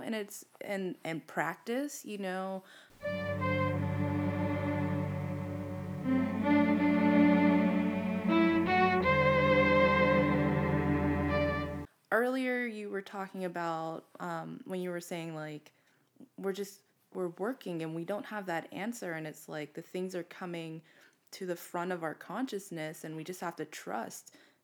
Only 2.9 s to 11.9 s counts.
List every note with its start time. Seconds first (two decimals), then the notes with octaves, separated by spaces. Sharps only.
3.03 G2 D3 F#3 D5
3.41 C5
3.79 D4
6.03 G2 F#3 A3 C4
6.41 D4
6.79 D4
8.28 E4
8.66 F#4
9.04 E2 D3 G3 C5
11.29 D5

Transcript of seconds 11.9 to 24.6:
earlier you were talking about um, when you were saying like we're just we're working and we don't have that answer and it's like the things are coming to the front of our consciousness and we just have to trust